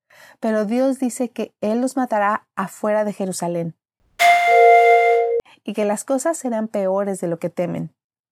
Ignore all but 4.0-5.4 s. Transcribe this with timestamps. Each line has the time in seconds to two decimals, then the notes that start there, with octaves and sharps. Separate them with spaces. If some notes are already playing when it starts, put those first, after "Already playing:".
4.20 F5
4.47 A#4 C5